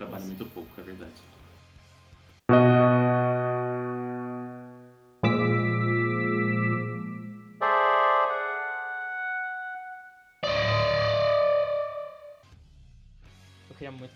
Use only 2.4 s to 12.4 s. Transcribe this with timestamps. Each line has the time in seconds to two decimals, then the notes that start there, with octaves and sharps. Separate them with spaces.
2.49 B2 F#4 D#5
5.23 A#2 F3 G#3 D6 E6 B6
7.61 G#4 A4 C5 D5 E5
8.29 F#5
10.44 D5 D#5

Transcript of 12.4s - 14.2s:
Eu queria muito